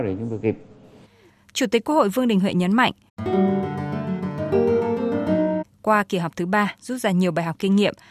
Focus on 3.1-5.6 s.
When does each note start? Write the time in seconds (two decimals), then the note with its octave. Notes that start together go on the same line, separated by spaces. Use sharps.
3.18 A2
3.26 F#4
3.33 G3
3.48 D3
3.63 D3
3.77 D3
3.92 A3
4.07 F#3
4.22 D3
4.38 A2 D#4
4.52 A#3 G4
4.67 A2 A#4
4.82 A#3 A4
4.97 A#3 C4
5.12 A2 D4
5.27 F#3 D#4